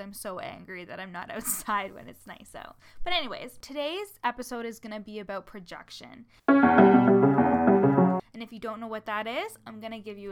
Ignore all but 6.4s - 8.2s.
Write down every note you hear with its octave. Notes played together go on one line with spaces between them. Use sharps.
C#4
E2
G3
B2
G3
C#3
E2
E2
G3
C#3
F#3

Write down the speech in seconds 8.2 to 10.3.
And if you don't know what that is, I'm going to give you